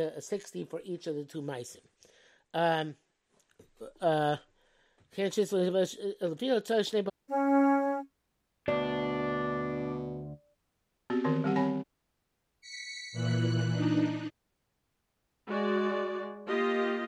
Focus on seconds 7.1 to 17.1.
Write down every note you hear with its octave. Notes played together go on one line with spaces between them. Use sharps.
C#4
D2 B2 D4 D5
B3 C4 F#4 G4
D#3 E3 C4 A#4
G3 C4 G4 F#5
C4 C#5 G#5 B5
B6 C#7
A#2 E3 F#6
D4 D#4
G#3 F#4 D5
A#3 F4 G4 D#5